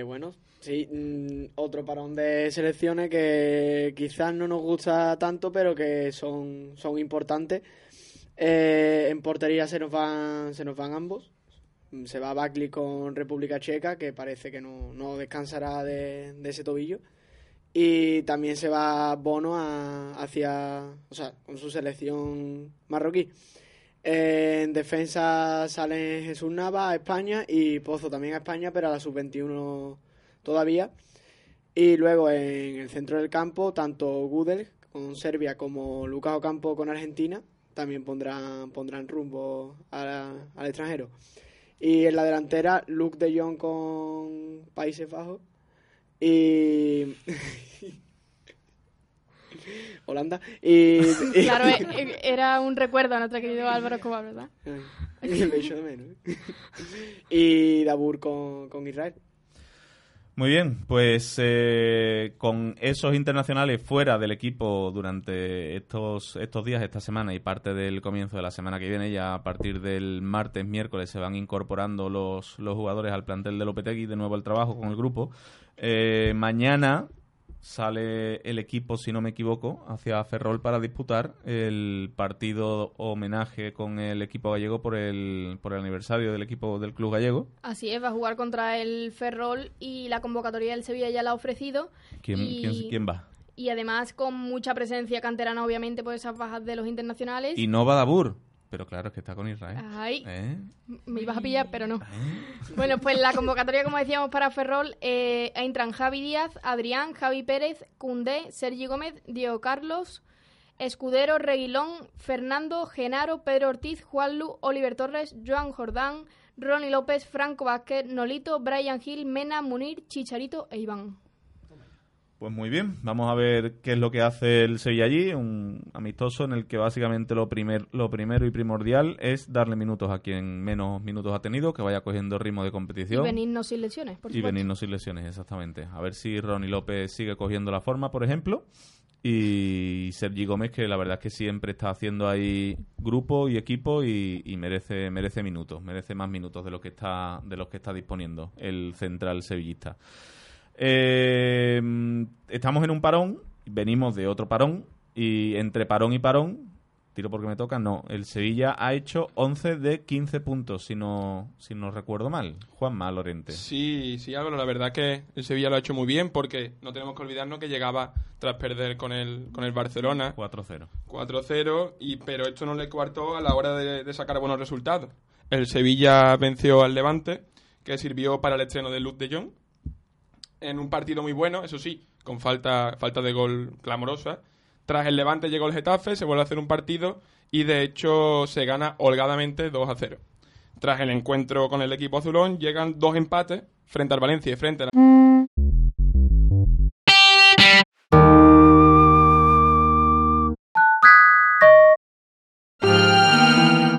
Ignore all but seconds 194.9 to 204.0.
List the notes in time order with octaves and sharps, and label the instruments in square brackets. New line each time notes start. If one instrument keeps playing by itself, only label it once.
[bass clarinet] C4
[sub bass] C#2
E1
F#1
C2
G#1
G2
E1
G1
[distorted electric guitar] G4
G3
[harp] D#2 [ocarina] D6
[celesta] A5 F#6
D#6 F#6 G#6 B6
D#5 C#6 A#6
[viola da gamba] G#2 F3 [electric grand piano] G4 [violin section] G5 F6
[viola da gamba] D#3 A#3 B3
[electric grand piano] E3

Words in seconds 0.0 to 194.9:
bueno, sí, mm, otro parón de selecciones que quizás no nos gusta tanto, pero que son, son importantes. Eh, en portería se nos van, se nos van ambos. Mm, Se va Bakley con República Checa, que parece que no, no descansará de, de ese tobillo. Y también se va Bono a- hacia, o sea, con su selección marroquí. En defensa salen Jesús Nava a España y Pozo también a España, pero a la sub-21 todavía. Y luego en el centro del campo, tanto Gudel con Serbia como Lucas Ocampo con Argentina, también pondrán, pondrán rumbo la- al extranjero. Y en la delantera, Luke de Jong con Países Bajos y... Holanda y... y- Claro, eh, eh, era un recuerdo a nuestro querido Álvaro Escobar, ¿verdad? Ay, me echo de menos. y Dabur con, con Israel. Muy bien, pues eh, con esos internacionales fuera del equipo durante estos, estos días, esta semana y parte del comienzo de la semana que viene, ya a partir del martes, miércoles, se van incorporando los, los jugadores al plantel de Lopetegui de nuevo al trabajo con el grupo. Eh, mañana sale el equipo, si no me equivoco, hacia Ferrol para disputar el partido homenaje con el equipo gallego por el, por el aniversario del equipo del club gallego. Así es, va a jugar contra el Ferrol y la convocatoria del Sevilla ya la ha ofrecido. ¿Quién, y, quién, quién va? Y además con mucha presencia canterana, obviamente, por esas bajas de los internacionales. Y no va Dabur. Pero claro, es que está con Israel. Ay. ¿Eh? Me ibas a pillar, pero no. Bueno, pues la convocatoria, como decíamos, para Ferrol, eh, entran Javi Díaz, Adrián, Javi Pérez, Cundé, Sergi Gómez, Diego Carlos, Escudero, Reguilón, Fernando, Genaro, Pedro Ortiz, Juanlu, Oliver Torres, Joan Jordán, Ronnie López, Franco Vázquez, Nolito, Brian Gil, Mena, Munir, Chicharito e Iván. Pues muy bien, vamos a ver qué es lo que hace el Sevilla allí, un amistoso en el que básicamente lo, primer, lo primero y primordial es darle minutos a quien menos minutos ha tenido, que vaya cogiendo ritmo de Y competición. venirnos sin lesiones, por y supuesto. venirnos sin lesiones, exactamente. A ver si Ronnie López sigue cogiendo la forma, por ejemplo. Y Sergi Gómez, que la verdad es que siempre está haciendo ahí grupo y equipo y, y merece, merece minutos, merece más minutos de los que está, de los que está disponiendo el central sevillista. Eh, estamos en un parón, venimos de otro parón, y entre parón y parón, tiro porque me toca, no, el Sevilla ha hecho 11 de 15 puntos, si no, si no recuerdo mal. Juanma Lorente. Sí, sí, Álvaro, la verdad que el Sevilla lo ha hecho muy bien porque no tenemos que olvidarnos que llegaba tras perder con el, con el Barcelona 4-0. 4-0, y, pero esto no le coartó a la hora de, de sacar buenos resultados. El Sevilla venció al Levante, que sirvió para el estreno de Luke de Jong, en un partido muy bueno, eso sí, con falta, falta de gol clamorosa. Tras el Levante llegó el Getafe, se vuelve a hacer un partido y de hecho se gana holgadamente 2 a 0. Tras el encuentro con el equipo azulón llegan dos empates frente al Valencia y frente al